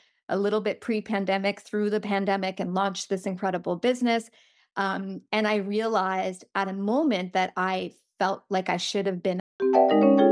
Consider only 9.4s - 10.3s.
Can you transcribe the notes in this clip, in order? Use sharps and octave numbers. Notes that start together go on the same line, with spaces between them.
C4 G4
B4 D5 E5 F#5 G5 A5
G#3 D#4 A#4 D#5
C#4 C#5
F4 G#4 A4 C#5 G5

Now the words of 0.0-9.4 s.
a little bit pre pandemic, through the pandemic, and launched this incredible business. Um, and I realized at a moment that I felt like I should have been